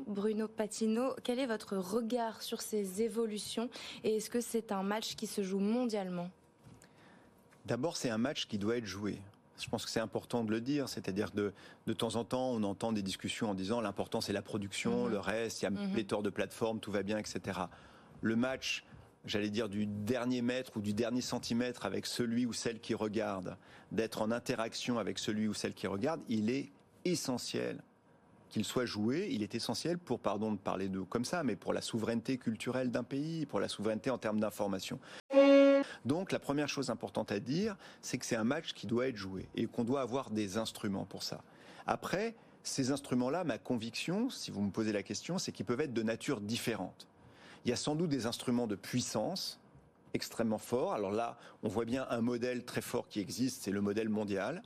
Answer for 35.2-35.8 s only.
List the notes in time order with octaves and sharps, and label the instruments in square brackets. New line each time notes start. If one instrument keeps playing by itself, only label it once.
[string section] C#4